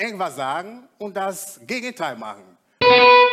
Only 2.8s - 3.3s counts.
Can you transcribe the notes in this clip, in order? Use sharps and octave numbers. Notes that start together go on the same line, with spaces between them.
B4
B3
B4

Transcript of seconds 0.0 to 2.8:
irgendwas sagen und das Gegenteil machen.